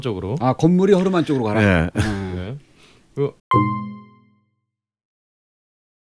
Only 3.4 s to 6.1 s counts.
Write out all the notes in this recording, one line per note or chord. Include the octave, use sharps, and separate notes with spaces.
G#2 B2 C6